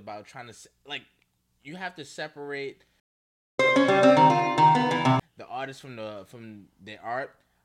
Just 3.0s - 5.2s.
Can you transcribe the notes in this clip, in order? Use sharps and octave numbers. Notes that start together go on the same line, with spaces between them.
C5
C#4
G3
C4
D#3
F4
D#3
B3
E3
C3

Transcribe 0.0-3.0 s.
about trying to like, you have to separate